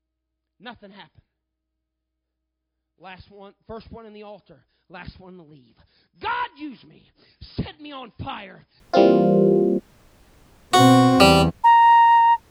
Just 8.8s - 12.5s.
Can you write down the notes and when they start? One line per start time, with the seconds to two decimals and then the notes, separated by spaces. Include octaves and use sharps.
8.93 E3 G3 A#3 C4 F4
10.74 B2 C4 F#4
11.20 E2 G3
11.64 A#5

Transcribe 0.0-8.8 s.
Nothing happened. Last one, first one in the altar, last one to leave. God use me. Set me on fire.